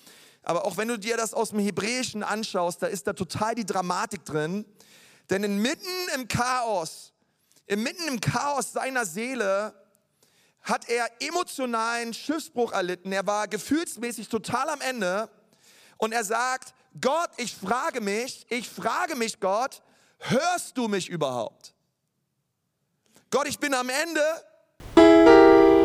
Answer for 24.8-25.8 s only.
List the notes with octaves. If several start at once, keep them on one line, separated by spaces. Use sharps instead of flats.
E4 G#4
G4 A#4